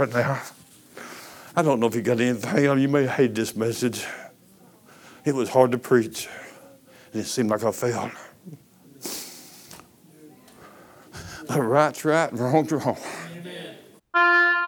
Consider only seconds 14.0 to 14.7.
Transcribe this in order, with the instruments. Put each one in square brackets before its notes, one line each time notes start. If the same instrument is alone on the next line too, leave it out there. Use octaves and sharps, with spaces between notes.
[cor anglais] F4